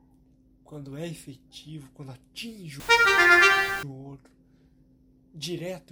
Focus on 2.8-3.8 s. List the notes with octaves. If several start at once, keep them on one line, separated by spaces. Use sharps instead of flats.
A#4
G4
F4
F4
G4